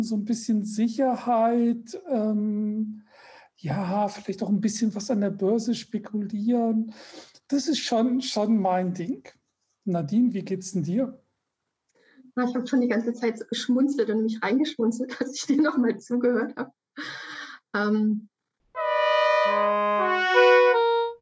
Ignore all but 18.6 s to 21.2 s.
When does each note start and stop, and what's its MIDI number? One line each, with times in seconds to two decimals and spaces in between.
18.78 19.77 71
18.78 19.77 74
18.78 19.77 75
19.47 20.18 56
20.00 20.79 66
20.35 20.70 71
20.74 21.08 70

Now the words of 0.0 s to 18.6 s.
so ein bisschen Sicherheit. Ähm, ja, vielleicht auch ein bisschen was an der Börse spekulieren. Das ist schon, schon mein Ding. Nadine, wie geht's denn dir? Ich habe schon die ganze Zeit geschmunzelt und mich reingeschmunzelt, als ich dir nochmal zugehört habe. Ähm,